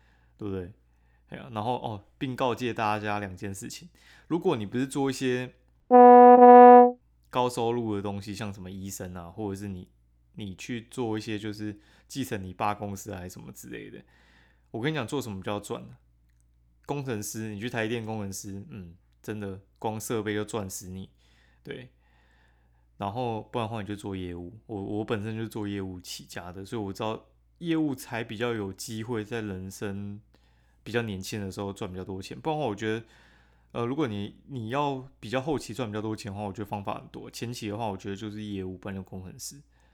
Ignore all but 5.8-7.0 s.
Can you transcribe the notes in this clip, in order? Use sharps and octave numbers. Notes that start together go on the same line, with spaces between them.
B3
B3